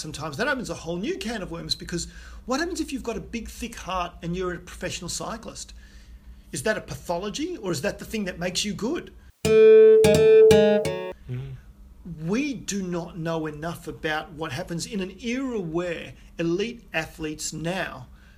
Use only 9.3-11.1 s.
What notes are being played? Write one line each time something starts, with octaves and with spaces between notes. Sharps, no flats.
A3
G#3
A3
G#3
F#3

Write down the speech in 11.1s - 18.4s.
Mm. We do not know enough about what happens in an era where elite athletes now,